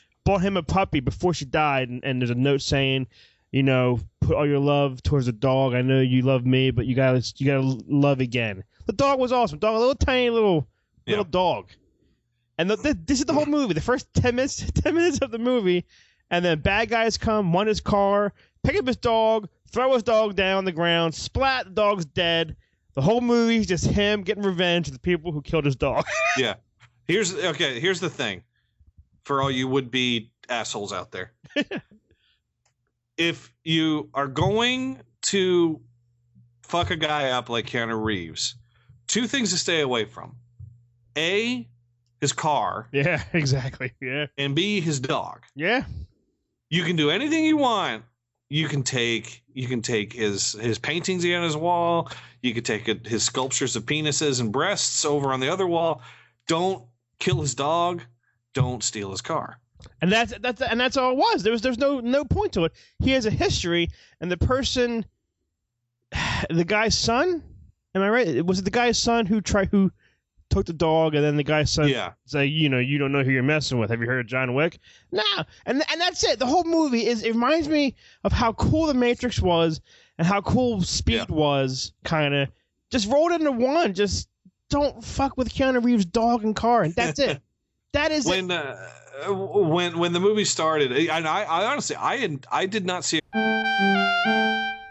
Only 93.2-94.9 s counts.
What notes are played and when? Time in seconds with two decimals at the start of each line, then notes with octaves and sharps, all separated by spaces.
93.34 A3 G5
93.64 G5
93.79 G3
93.95 F5
94.25 A3 G5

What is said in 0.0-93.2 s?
Bought him a puppy before she died, and, and there's a note saying, you know, put all your love towards the dog. I know you love me, but you gotta you gotta love again. The dog was awesome. Dog, a little tiny little Yeah. little dog. And the, the, this is the whole movie. The first ten minutes, ten minutes of the movie, and then bad guys come, run his car, pick up his dog, throw his dog down on the ground, splat, the dog's dead. The whole movie is just him getting revenge of the people who killed his dog. Yeah. Here's okay. Here's the thing, for all you would be assholes out there. if you are going to fuck a guy up like Keanu Reeves, two things to stay away from: a, his car, yeah, exactly. Yeah, and b, his dog. yeah. You can do anything you want. You can take you can take his his paintings on his wall. You could take it, his sculptures of penises and breasts over on the other wall. Don't kill his dog. Don't steal his car. And that's that's and that's all it was. There was there's no no point to it. He has a history, and the person, the guy's son. Am I right? Was it the guy's son who tried who took the dog, and then the guy's son Yeah. say, you know, you don't know who you're messing with. Have you heard of John Wick? No, and and that's it. The whole movie is it reminds me of how cool the Matrix was and how cool Speed Yeah. was. Kind of just rolled into one. Just don't fuck with Keanu Reeves' dog and car, and that's it. That is it. when uh, when when the movie started, and I, I honestly I had, I did not see